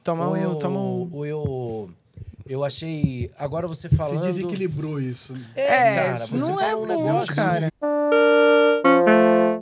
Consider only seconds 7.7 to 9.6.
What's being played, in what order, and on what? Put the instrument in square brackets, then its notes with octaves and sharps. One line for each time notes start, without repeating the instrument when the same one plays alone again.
[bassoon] D4
[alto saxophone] A#4
[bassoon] F3 [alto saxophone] C#4
[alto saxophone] A3